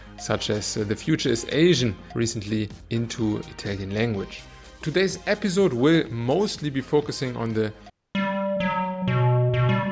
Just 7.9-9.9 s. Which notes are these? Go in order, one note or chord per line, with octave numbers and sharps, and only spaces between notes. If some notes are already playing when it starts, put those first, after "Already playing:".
G3
F#3
B2
B2
G3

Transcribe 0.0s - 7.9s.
such as uh, The Future is Asian, recently into Italian language. Today's episode will mostly be focusing on the